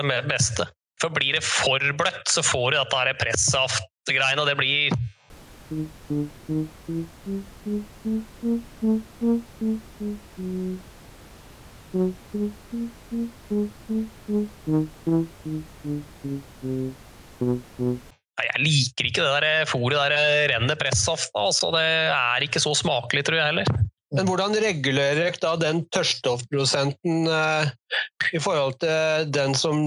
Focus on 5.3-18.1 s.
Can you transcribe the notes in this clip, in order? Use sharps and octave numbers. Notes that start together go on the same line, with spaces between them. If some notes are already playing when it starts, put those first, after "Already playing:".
D#3
D3
D#3
E3
G3
G#3
A3
A#3
A3
A#3
A3
G#3
F#3
F#3
G#3
A#3
A#3
G#3
A3
G#3
D#3
E3
D#3
D3
C#3
C3
B2
B2